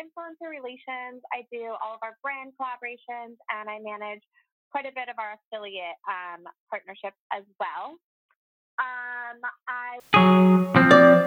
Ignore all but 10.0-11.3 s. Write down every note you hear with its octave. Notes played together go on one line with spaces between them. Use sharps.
F#3 G#4
F3 C4
D5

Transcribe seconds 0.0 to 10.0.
influencer relations, I do all of our brand collaborations, and I manage quite a bit of our affiliate um, partnerships as well. Um, I